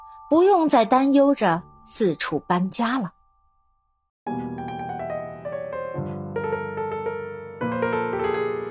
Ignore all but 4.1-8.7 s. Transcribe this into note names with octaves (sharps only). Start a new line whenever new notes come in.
E2 B2 G3 A#3 G#5
G5
G5
G5
F#5
E5
D#5
D5
C#5
C5
G2 D3 F3
A#4
A4
A#4
A4
A4
A#4
A#2 F3 A#3 B4
C5
A#4
A4
G4
A4
G#4
G#4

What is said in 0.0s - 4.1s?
不用再担忧着四处搬家了。